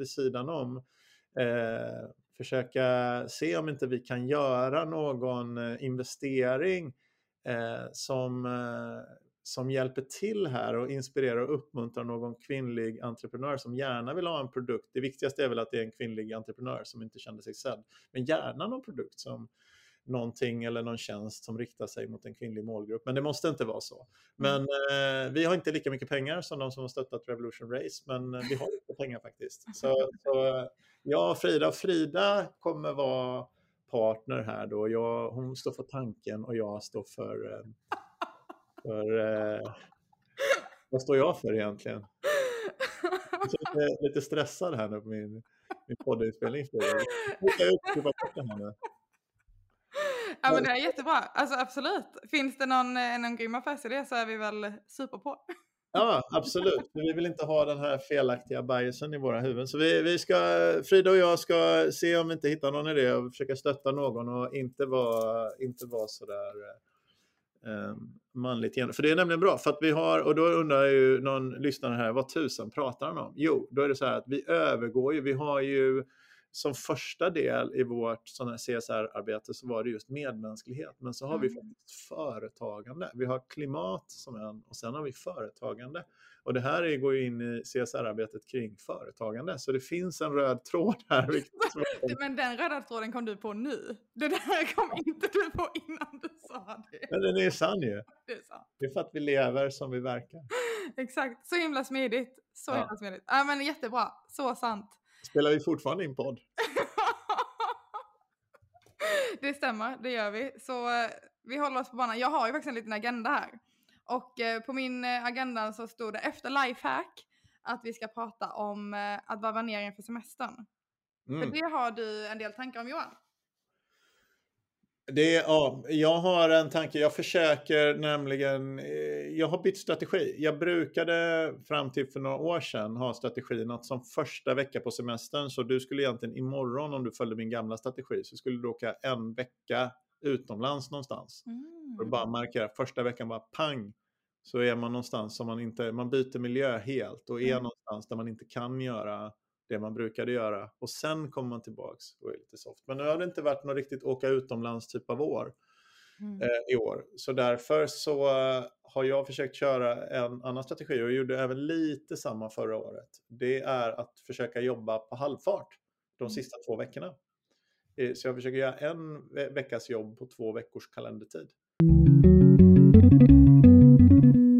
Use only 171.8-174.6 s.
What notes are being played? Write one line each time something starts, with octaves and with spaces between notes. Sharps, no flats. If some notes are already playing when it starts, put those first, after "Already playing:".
Already playing: E3
C#2
C#3
D#2 F#3
C#3
F#2 F#3
C#3
F#2 A3
B3
C#3 C#4
B3
C#2 C#4
C#3
F#2 B3
C#3
F#2 B3
C#4
C#3
B3
B3